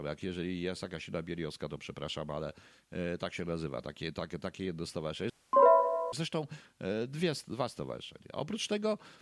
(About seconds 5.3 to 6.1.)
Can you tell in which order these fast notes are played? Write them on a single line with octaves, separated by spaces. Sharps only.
C6 C#5 B5 B4 E5